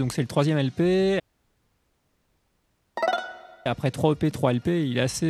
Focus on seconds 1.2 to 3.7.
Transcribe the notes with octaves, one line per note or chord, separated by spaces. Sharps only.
A#5
E5
F#5
F5
F#5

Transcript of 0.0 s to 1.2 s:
donc c'est le troisième LP.